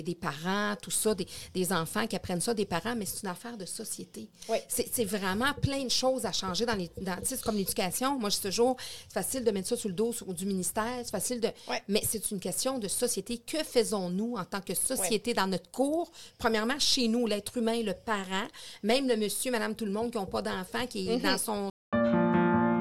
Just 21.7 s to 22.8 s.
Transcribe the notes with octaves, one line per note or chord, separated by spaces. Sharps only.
A#2 D5
F3
F3
A#2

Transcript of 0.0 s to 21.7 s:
des parents, tout ça, des, des, enfants qui apprennent ça, des parents, mais c'est une affaire de société. Oui. C'est vraiment plein de choses à changer dans les. C'est comme l'éducation. Moi, je dis toujours, c'est facile de mettre ça sur le dos du ministère, c'est facile de. Mais c'est une question de société. Que faisons-nous en tant que société dans notre cours? Premièrement, chez nous, l'être humain, le parent, même le monsieur, madame, tout le monde qui n'ont pas d'enfants, qui est dans son